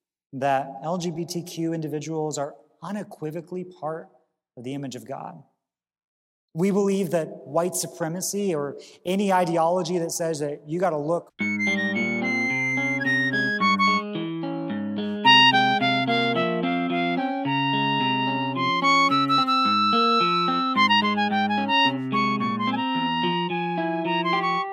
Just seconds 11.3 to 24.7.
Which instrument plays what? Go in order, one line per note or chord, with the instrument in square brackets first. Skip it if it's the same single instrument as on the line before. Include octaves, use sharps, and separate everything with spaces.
[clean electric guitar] G#2 [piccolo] C#7
[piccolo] C7
[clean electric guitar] G3
[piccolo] A#6
[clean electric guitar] A#2 [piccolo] C#7
[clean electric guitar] C4 [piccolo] C7
[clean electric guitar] C3
C#4
[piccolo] G#6
[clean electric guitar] C3 [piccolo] A#6
[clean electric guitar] G#3 [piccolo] G#6
[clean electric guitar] G2 [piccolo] C#6
[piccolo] C#6
[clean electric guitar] G#3
E3
C#4
G#2
G#3
[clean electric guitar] C3 [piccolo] A#5
[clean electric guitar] G#3 [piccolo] G5
[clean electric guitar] C3 [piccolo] F5
[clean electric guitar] A#3 [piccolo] F5
[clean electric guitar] F3 [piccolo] E5
[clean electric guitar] C4 [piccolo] F5
[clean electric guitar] F3 [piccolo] F5
[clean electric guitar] C#4 [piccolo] G5
[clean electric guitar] C#3 [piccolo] A#5
[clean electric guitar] G#3
C3
C#4
[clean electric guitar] F3 [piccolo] C6
[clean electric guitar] C#4 [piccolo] C#6
[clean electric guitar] C#3 [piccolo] E6
[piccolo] E6
[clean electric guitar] C4
[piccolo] E6
[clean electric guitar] G#2
A#3
F3
C4
[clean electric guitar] G#2 [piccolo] C6
[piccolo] A#5
[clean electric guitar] G#3 [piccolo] C6
[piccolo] G#5
[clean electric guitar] G#2 [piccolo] G5
[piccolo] G#5
[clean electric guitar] C#4
[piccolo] A#5
[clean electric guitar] C3
[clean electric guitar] G#3 [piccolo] C#6
[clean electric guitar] A#2 [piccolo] C#6
[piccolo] C6
[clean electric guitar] C4 [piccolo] G#5
[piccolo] A#5
[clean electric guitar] E2
F3
[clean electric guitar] F3 [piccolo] G#5
[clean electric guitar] E4
[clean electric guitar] F3 [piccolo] A#5
[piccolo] C6
[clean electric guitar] G4
[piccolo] C#6